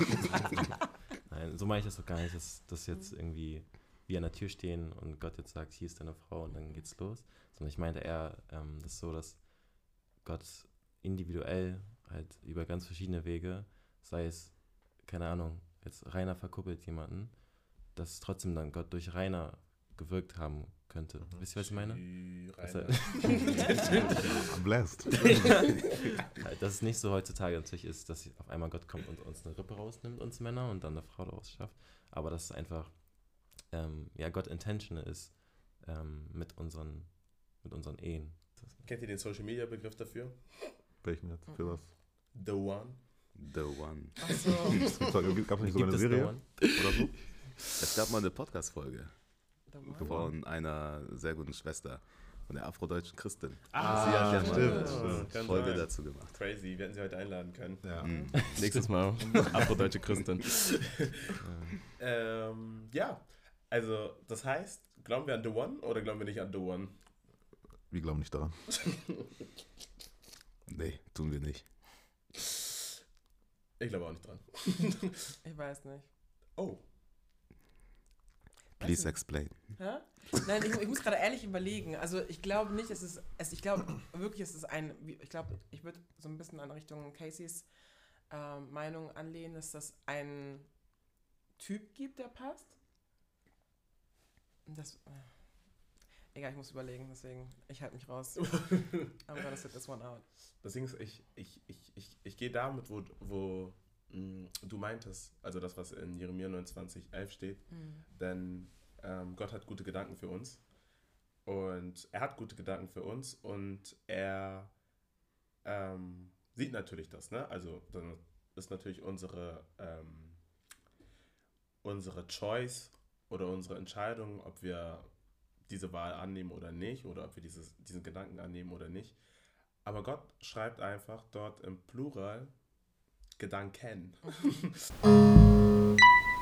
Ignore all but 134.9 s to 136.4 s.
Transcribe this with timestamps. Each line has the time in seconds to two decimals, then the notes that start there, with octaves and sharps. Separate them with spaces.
135.04 G#2 C#3
135.35 A1
135.98 B5 B6